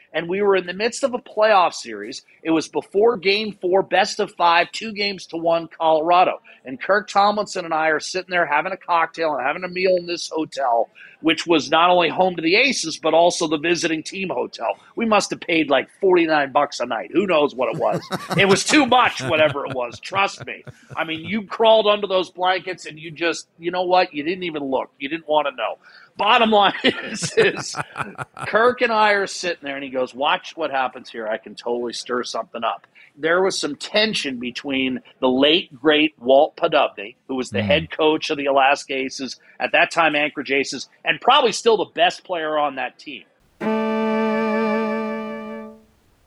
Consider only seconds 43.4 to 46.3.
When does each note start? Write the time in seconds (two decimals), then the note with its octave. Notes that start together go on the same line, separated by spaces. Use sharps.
43.61 A3 D5